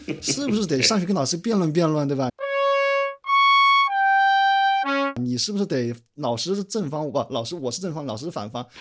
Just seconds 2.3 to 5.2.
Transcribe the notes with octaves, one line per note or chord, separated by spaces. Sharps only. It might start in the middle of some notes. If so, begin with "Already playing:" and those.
C#5
C#6
G5
C#4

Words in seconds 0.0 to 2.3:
是不是得上去跟老师辩论辩论，对吧？